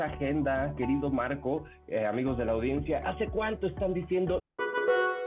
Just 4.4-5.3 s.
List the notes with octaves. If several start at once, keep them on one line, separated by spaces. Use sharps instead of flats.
G#4 B4
B4
G#4
F#4 B4